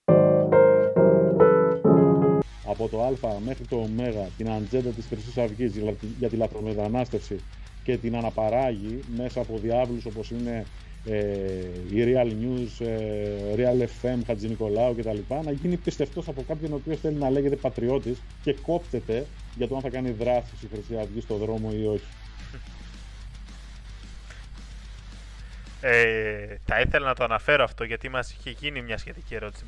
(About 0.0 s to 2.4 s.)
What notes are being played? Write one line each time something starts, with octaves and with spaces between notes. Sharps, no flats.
G#1 G#2 D#3 F#3 C5 D5
A#4 C5
F#2 C#3 E3 G3 A#4 C5
A#4
A4 B4
G#1 F#2 C#3 F3 G#3 A4
G#4
G#4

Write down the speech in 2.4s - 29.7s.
από το Α μέχρι το Ω την ατζέντα της Χρυσής Αυγής για τη λαθρομετανάστευση και την αναπαράγει μέσα από διάβλους όπως είναι ε, η Real News, ε, Real FM, Χατζη Νικολάου κτλ. να γίνει πιστευτός από κάποιον ο οποίος θέλει να λέγεται πατριώτης και κόπτεται για το αν θα κάνει δράσης η Χρυσή Αυγή στο δρόμο ή όχι. Ε, θα ήθελα να το αναφέρω αυτό γιατί μας είχε γίνει μια σχετική ερώτηση στην